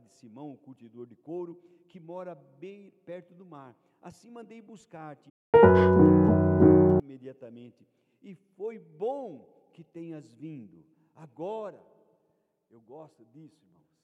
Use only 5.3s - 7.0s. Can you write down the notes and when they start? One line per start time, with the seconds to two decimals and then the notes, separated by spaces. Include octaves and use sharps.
5.54 A#4
5.63 F#2 B4
5.96 D#3 F#3
6.28 F#2
6.60 D#3 F#3